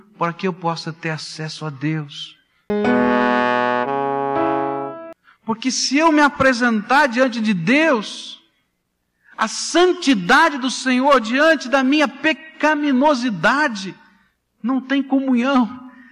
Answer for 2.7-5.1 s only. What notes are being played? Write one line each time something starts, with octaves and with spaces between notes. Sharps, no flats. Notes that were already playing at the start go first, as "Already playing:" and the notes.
Already playing: G#3
B2 B3
C#3
E4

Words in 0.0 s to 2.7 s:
para que eu possa ter acesso a Deus.